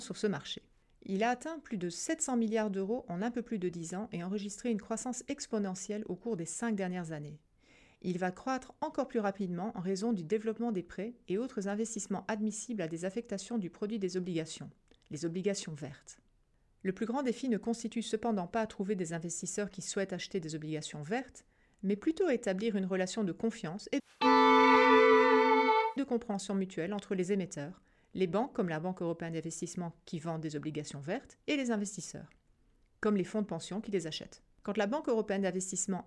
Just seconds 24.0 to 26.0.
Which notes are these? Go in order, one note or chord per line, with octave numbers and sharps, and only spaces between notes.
C4 A4 B4 D6